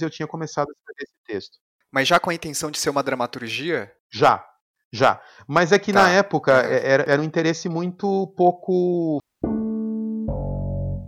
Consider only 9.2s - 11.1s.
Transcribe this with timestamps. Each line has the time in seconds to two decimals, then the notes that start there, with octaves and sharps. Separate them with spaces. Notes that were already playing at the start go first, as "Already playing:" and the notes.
9.44 A3 D4
10.27 F#1